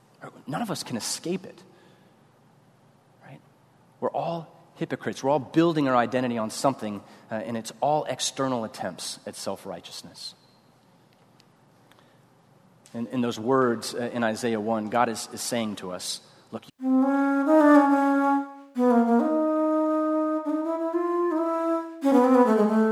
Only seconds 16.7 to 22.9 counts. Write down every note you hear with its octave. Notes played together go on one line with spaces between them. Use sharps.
C4
C#4
D#4
D4
C#4
C#4
B3
A#3
A#3
D#4
D4
D#4
E4
E4
F4
D#4
E4
C#4
B3
C4
B3
A3
G#3
A3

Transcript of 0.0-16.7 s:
None of us can escape it. Right? We're all hypocrites. We're all building our identity on something, uh, and it's all external attempts at self righteousness. In, in, those words uh, in Isaiah 1, God is, is saying to us, Look,